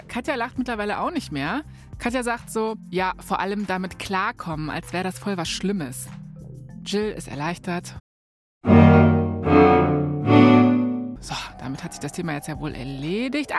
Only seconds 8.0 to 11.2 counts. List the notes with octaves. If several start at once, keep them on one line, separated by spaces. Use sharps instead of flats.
F#2 D#3 G3 A#3
F2 D3 F#3
A2 F#3 B3 D4